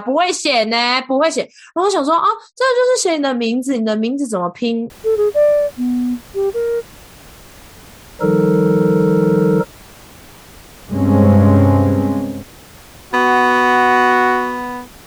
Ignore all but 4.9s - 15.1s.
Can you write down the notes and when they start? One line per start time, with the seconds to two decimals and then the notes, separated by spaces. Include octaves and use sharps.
5.04 A4
5.17 G#4
5.34 D5
5.77 B3
6.35 G4
6.54 A#4
8.21 D#3 F3 G3 D#4 A4 A#4
10.90 G2 C3 G#3 C4 C#4
13.13 B3 F#4